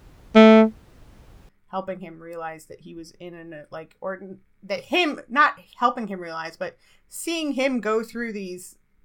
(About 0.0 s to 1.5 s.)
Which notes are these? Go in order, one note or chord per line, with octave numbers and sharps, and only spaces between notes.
A3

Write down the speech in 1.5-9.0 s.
helping him realize that he was in an like or that him not helping him realize, but seeing him go through these